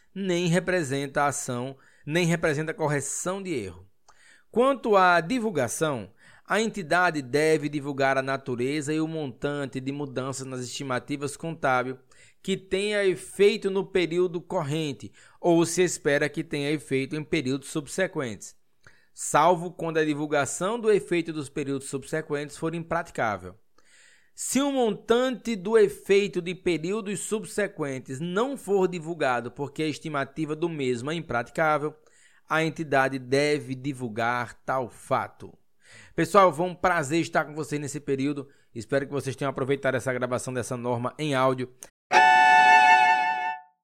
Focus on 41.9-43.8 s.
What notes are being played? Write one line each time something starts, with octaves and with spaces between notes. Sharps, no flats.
F#5 A5